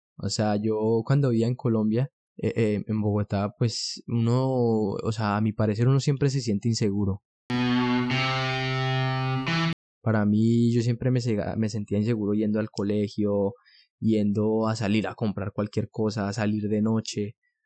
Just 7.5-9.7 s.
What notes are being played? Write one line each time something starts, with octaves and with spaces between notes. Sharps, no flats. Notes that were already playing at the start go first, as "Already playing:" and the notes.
Already playing: B2
C3
E3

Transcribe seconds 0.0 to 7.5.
O sea, yo cuando vivía en Colombia, eh, eh, en Bogotá, pues uno, o sea, a mi parecer uno siempre se siente inseguro.